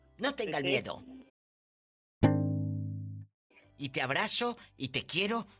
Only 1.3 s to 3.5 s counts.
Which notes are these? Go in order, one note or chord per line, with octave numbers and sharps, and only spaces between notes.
G#2 D#3 C4 D4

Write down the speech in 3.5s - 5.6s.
Y te abrazo y te quiero.